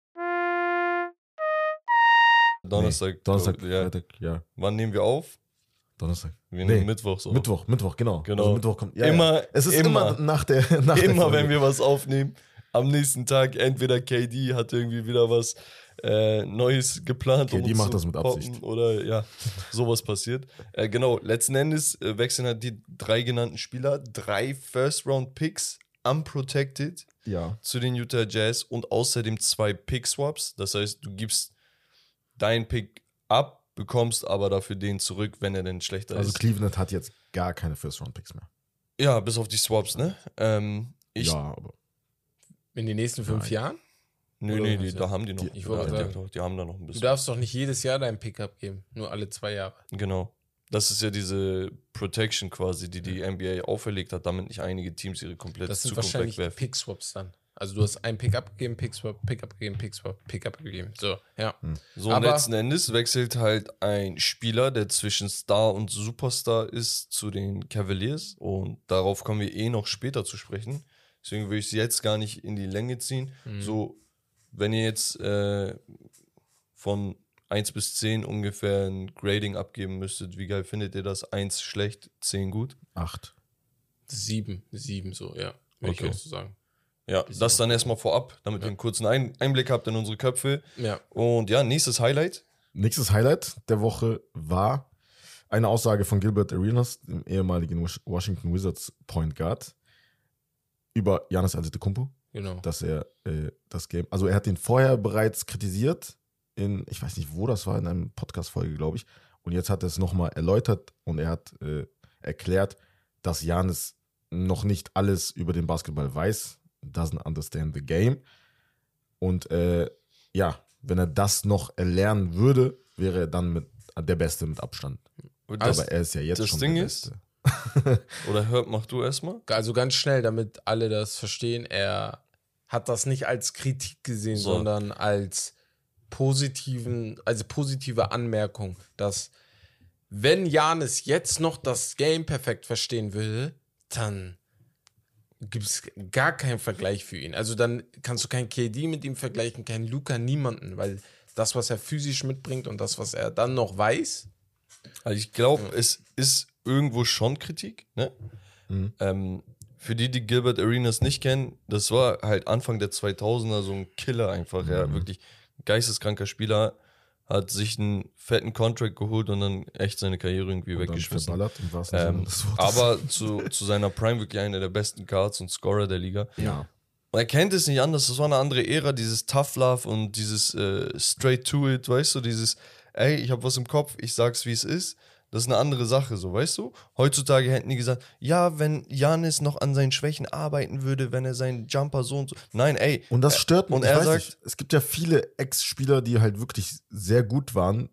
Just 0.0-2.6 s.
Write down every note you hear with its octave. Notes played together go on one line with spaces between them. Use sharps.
F4
D#5
A#5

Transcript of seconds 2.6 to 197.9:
Donnerstag, Nee, Donnerstag, ja. Freitag, ja. Wann nehmen wir auf? Donnerstag. Wir nehmen Mittwoch so. Mittwoch, Mittwoch, genau. Genau. Also Mittwoch kommt. Ja, Immer- ja. Es ist immer, immer. nach der nach der Immer Folge. wenn wir was aufnehmen, am nächsten Tag entweder KD hat irgendwie wieder was äh, Neues geplant. KD uns macht das mit Absicht. Oder ja, sowas passiert. Äh, genau, letzten Endes äh, wechseln halt die drei genannten Spieler, drei First-Round-Picks, unprotected, Ja. zu den Utah Jazz und außerdem zwei Pick-Swaps. Das heißt, du gibst deinen Pick ab, bekommst aber dafür den zurück, wenn er denn schlechter Also ist. Cleveland hat jetzt gar keine First-Round-Picks mehr. Ja, bis auf die Swaps, ne? Ähm, ich, ja, aber In den nächsten fünf Jahren? Nö, Oder nee, die, da haben die noch. Ich wollte ja, sagen. die, haben- die haben da noch ein Du bisschen. darfst doch nicht jedes Jahr deinen Pickup geben, nur alle zwei Jahre. Genau. Das ist ja diese Protection quasi, die die NBA auferlegt hat, damit nicht einige Teams ihre komplette Das sind Zukunft wahrscheinlich wegwerfen. Pick-Swaps dann. Also du hast einen Pickup gegeben, Pick-Swap, Pickup gegeben, Pick-Swap, Pickup gegeben. So, ja. So, und Aber- letzten Endes wechselt halt ein Spieler, der zwischen Star und Superstar ist, zu den Cavaliers. Und darauf kommen wir eh noch später zu sprechen. Deswegen würde ich sie jetzt gar nicht in die Länge ziehen. So, wenn ihr jetzt äh, von 1 bis 10 ungefähr ein Grading abgeben müsstet, wie geil findet ihr das? 1 schlecht, 10 gut? acht. Sieben, sieben so, ja. Würde Okay. ich auch so sagen. Ja, das dann erstmal vorab, damit ihr einen kurzen Ein Einblick habt in unsere Köpfe. Ja. Und ja, nächstes Highlight. Nächstes Highlight der Woche war eine Aussage von Gilbert Arenas, dem ehemaligen Wash- Washington Wizards Point Guard, über Janis Antetokounmpo. Genau. dass er äh, das Game, also er hat den vorher bereits kritisiert in, ich weiß nicht, wo das war, in einem Podcast-Folge, glaube ich. Und jetzt hat er es nochmal erläutert und er hat äh, erklärt, dass Janis noch nicht alles über den Basketball weiß, doesn't understand the game. Und äh, ja, wenn er das noch erlernen würde, wäre er dann mit der Beste mit Abstand. Das, Aber er ist ja jetzt das schon Ding der ist- Beste. oder hört, mach du erstmal. Also ganz schnell, damit alle das verstehen, er hat das nicht als Kritik gesehen, So. sondern als positiven, also positive Anmerkung, dass wenn Janis jetzt noch das Game perfekt verstehen will, dann gibt es gar keinen Vergleich für ihn. Also dann kannst du kein KD mit ihm vergleichen, kein Luca, niemanden, weil das, was er physisch mitbringt und das, was er dann noch weiß, Also ich glaube, es ist irgendwo schon Kritik. Ne? Ähm, für die, die Gilbert Arenas nicht kennen, das war halt Anfang der 2000er so ein Killer einfach. Ja, wirklich geisteskranker Spieler, hat sich einen fetten Contract geholt und dann echt seine Karriere irgendwie Dann weggeschmissen. verballert im Ähm, aber zu, zu seiner Prime wirklich einer der besten Guards und Scorer der Liga. ja. Und er kennt es nicht anders, das war eine andere Ära, dieses Tough Love und dieses äh, Straight to it, weißt du, dieses, ey, ich hab was im Kopf, ich sag's wie es ist. Das ist eine andere Sache, so, weißt du? Heutzutage hätten die gesagt, ja, wenn Janis noch an seinen Schwächen arbeiten würde, wenn er seinen Jumper so und so. Nein, ey. Und das stört mich. Und er sagt, nicht, es gibt ja viele Ex-Spieler, die halt wirklich sehr gut waren,